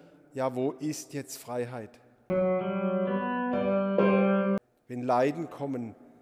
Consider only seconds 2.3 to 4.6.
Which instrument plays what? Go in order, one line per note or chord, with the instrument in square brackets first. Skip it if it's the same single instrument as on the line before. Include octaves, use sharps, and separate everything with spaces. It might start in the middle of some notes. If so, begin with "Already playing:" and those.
Already playing: [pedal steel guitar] F#3
G3
B3
[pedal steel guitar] G3 [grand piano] D5
[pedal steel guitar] G3 [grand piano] C5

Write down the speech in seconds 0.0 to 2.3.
ja, wo ist jetzt Freiheit?